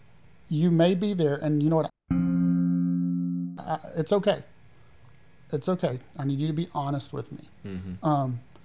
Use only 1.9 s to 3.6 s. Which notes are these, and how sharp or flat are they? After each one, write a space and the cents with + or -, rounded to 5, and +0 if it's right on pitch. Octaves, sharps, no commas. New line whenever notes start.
F3 +0 C4 +25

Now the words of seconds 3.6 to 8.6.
I, it's okay. It's okay. I need you to be honest with me. hmm Um,